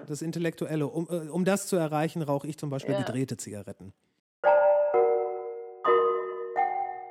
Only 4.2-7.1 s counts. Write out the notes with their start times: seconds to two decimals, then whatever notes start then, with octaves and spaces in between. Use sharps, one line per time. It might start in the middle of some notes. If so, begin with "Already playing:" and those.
4.44 C5 D5 G5 A5 A#5
4.94 F#4 A#4 F#5
5.84 F#4 A#4 D#5 E5 C6 D#6
6.56 E5 F#5 G5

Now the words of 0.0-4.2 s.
In, das Intellektuelle. Um, äh, um das zu erreichen, rauche ich zum Beispiel Ja. gedrehte Zigaretten.